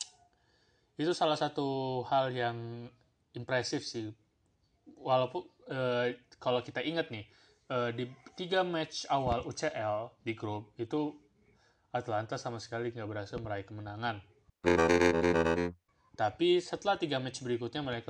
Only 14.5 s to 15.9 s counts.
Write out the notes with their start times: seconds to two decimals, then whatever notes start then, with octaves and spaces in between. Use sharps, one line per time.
14.65 F2
14.77 E2
14.89 F2
14.99 F2
15.13 E2
15.22 F2
15.34 E2
15.44 E2
15.56 F2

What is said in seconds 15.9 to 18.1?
Tapi setelah tiga match berikutnya mereka